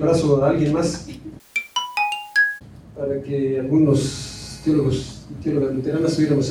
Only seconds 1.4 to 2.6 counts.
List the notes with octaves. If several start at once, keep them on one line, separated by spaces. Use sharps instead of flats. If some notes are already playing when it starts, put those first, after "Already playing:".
D7
B5
G#5
F7
G#6